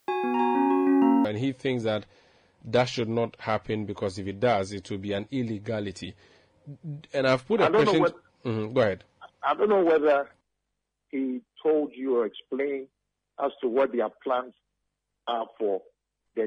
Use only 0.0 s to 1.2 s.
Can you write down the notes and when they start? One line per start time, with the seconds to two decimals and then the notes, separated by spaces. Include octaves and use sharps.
0.08 F#4 G#5
0.24 B3
0.34 A#5
0.39 F#4 G#5
0.55 C#4
0.70 F#4
0.87 C#4
1.02 A#3 A#5